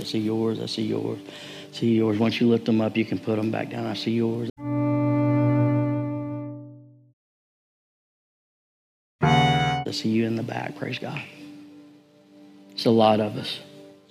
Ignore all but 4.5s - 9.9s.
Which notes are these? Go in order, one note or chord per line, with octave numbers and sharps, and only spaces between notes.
B2 D4
D#2 C#3 F#5